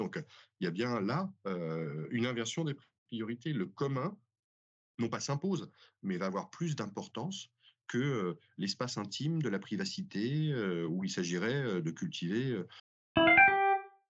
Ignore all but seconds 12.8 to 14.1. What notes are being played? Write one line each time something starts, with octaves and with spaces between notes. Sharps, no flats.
E4
F5
G5
G4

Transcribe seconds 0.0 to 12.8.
Donc, il y a bien là une inversion des priorités. Le commun non pas s'impose, mais va avoir plus d'importance que euh, l'espace intime de la privacité euh, où il s'agirait euh, de cultiver